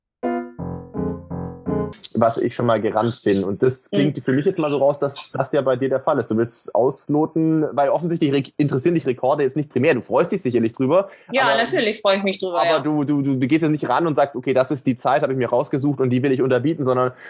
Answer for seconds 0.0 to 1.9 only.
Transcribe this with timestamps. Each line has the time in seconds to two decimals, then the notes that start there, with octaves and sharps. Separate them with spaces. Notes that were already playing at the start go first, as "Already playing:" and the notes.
0.23 B3 F4
0.59 F1
0.94 F2 D3 G#3
1.30 F1
1.66 F2 D3 G#3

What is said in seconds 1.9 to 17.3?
was ich schon mal gerannt bin. Und das Mhm. klingt für mich jetzt mal so raus, dass das ja bei dir der Fall ist. Du willst ausloten, weil offensichtlich re- interessieren dich Rekorde jetzt nicht primär. Du freust dich sicherlich drüber. Ja, aber, natürlich freue ich mich drüber. Aber ja. du, du, du gehst jetzt nicht ran und sagst, okay, das ist die Zeit, habe ich mir rausgesucht und die will ich unterbieten, sondern